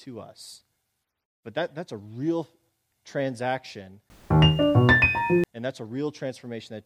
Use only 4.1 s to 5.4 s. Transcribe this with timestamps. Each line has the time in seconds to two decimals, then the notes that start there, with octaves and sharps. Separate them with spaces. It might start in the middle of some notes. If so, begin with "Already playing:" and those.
4.30 D#2
4.42 F7
4.59 D4
4.75 B2
4.89 A6
5.02 D#7
5.15 A#5
5.30 F3